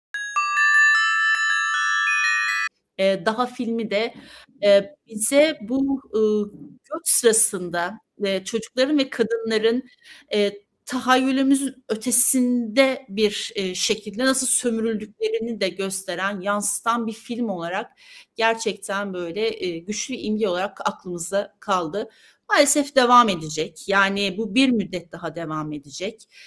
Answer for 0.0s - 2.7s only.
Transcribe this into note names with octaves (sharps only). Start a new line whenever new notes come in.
G#6
D6
A6
A6
E6
A6
G#6
F#6
D#7
A#6
B6